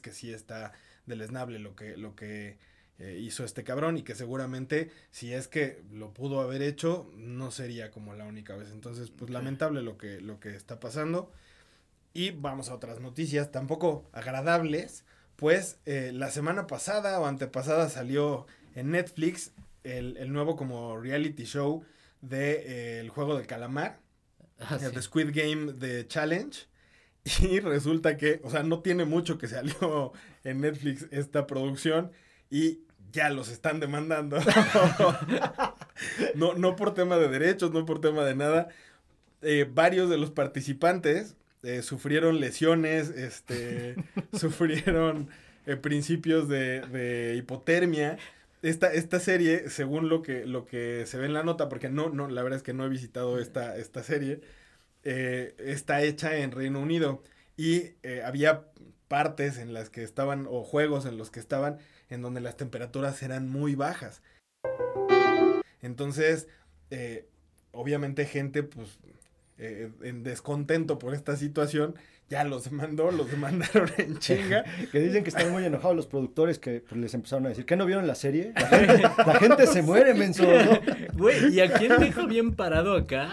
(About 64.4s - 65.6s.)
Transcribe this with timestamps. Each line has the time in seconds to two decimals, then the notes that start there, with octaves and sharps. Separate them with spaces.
64.64 C5
64.79 B4
64.95 G4
65.10 F#4 G4
65.26 E4
65.37 E4
65.41 F#4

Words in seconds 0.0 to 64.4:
es que sí está deleznable lo que, lo que eh, hizo este cabrón y que seguramente si es que lo pudo haber hecho, no sería como la única vez. Entonces, pues lamentable lo que, lo que está pasando. Y vamos a otras noticias tampoco agradables. Pues eh, la semana pasada o antepasada salió en Netflix el, el nuevo como reality show de eh, el juego del calamar. Ah, El sí. de Squid Game de Challenge. Y resulta que, o sea, no tiene mucho que salió en Netflix esta producción y ya los están demandando. no, no por tema de derechos, no por tema de nada. Eh, varios de los participantes eh, sufrieron lesiones, este, sufrieron eh, principios de, de hipotermia. Esta, esta serie, según lo que, lo que se ve en la nota, porque no, no, la verdad es que no he visitado esta, esta serie, está hecha en Reino Unido y había partes en las que estaban, o juegos en los que estaban, en donde las temperaturas eran muy bajas.